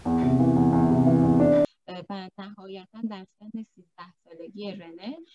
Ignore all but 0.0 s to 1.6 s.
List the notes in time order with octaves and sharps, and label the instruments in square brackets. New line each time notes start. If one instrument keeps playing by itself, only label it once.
[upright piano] E2
C3
E3
E2
E2
C3
E3
E2
D4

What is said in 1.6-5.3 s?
و نهایتا در سن 13 سالگی رنه